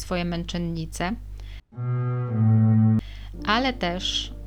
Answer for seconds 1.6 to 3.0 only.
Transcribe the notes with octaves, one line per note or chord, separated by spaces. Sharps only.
B2
A2